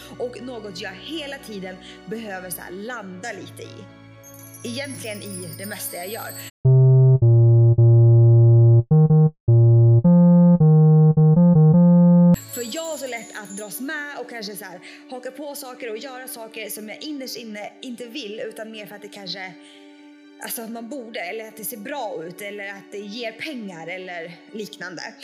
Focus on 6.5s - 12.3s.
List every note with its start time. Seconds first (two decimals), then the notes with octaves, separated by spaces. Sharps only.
6.65 C3
7.22 A#2
7.78 A#2
8.91 D#3
9.10 D#3
9.48 A#2
10.04 F3
10.60 D#3
11.17 D#3
11.36 F3
11.55 D#3
11.73 F3